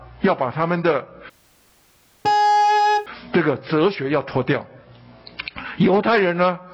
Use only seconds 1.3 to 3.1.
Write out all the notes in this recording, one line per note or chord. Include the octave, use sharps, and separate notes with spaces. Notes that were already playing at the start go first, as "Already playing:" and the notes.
G#4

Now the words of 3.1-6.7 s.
这个哲学要脱掉，犹太人呢，